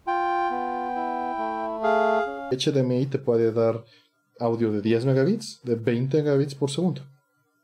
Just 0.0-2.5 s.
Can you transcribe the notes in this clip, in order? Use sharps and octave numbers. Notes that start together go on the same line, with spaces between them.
F4 G5
B3
E4
A3
G#4 F5
C#4